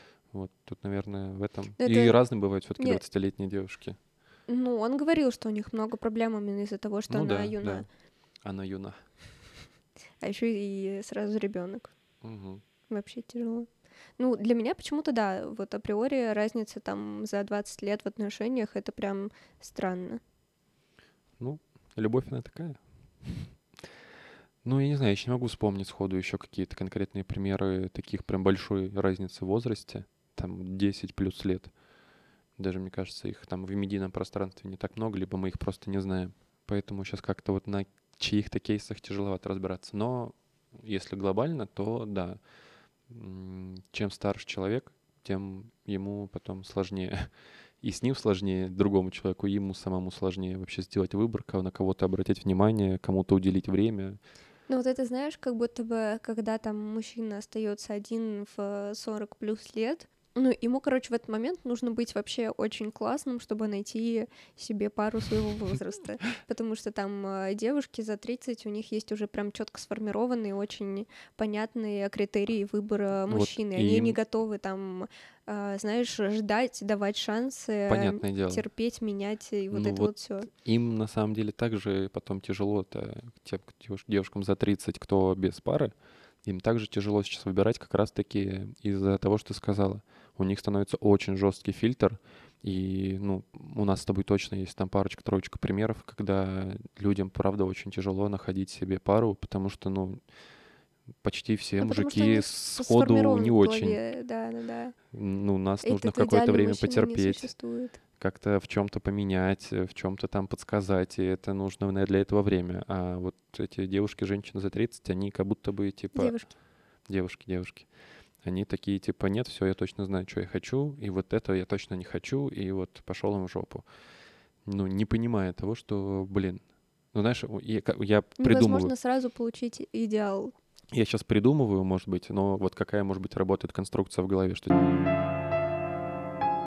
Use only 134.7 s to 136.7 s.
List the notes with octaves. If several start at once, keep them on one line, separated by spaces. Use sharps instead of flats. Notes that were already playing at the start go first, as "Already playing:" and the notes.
Already playing: F#2 D3 F3 F5
E5
E5
G#5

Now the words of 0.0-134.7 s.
Вот тут, наверное, в этом. И Это- разные бывают все-таки Нет. 20-летние девушки. Ну, он говорил, что у них много проблем именно из-за того, что ну она да, юна, да. Она юна. а еще и сразу ребенок. Мгм. Вообще тяжело. Ну, для меня почему-то, да, вот априори разница там за 20 лет в отношениях, это прям странно. Ну, любовь она такая. Ну, я не знаю, я еще не могу вспомнить сходу еще какие-то конкретные примеры таких прям большой разницы в возрасте. Там 10 плюс лет. Даже, мне кажется, их там в медийном пространстве не так много, либо мы их просто не знаем. Поэтому сейчас как-то вот на чьих-то кейсах тяжеловато разбираться. Но если глобально, то да, чем старше человек, тем ему потом сложнее. И с ним сложнее, другому человеку, ему самому сложнее вообще сделать выбор, на кого-то обратить внимание, кому-то уделить время. Ну, вот это, знаешь, как будто бы, когда там мужчина остается один в 40 плюс лет, ну, ему, короче, в этот момент нужно быть вообще очень классным, чтобы найти себе пару своего возраста. Потому что там э, девушки за 30, у них есть уже прям четко сформированные, очень понятные критерии выбора Вот, мужчины. и Они не готовы там, э, знаешь, ждать, давать шансы, Понятное дело. терпеть, менять и вот Ну это вот вот все. Им на самом деле также потом тяжело, -то, тем девуш- девушкам за 30, кто без пары, им также тяжело сейчас выбирать как раз-таки из-за того, что ты сказала. У них становится очень жесткий фильтр, и ну, у нас с тобой точно есть там парочка-троечка примеров, когда людям, правда, очень тяжело находить себе пару, потому что, ну, почти все Ну, мужики сходу не очень. голове, Да, да, да. Ну, нас нужно Этот какое-то идеальный время потерпеть как-то в чем-то поменять, э, в чем-то там подсказать, и это нужно наверное, для этого время. А вот эти девушки, женщины за 30, они как будто бы типа Девушки. девушки, девушки, Они такие, типа, нет, все, я точно знаю, что я хочу, и вот это я точно не хочу, и вот пошел им в жопу. Ну, не понимая того, что, блин, ну, знаешь, я, я придумываю... Невозможно сразу получить идеал. Я сейчас придумываю, может быть, но вот какая, может быть, работает конструкция в голове, что,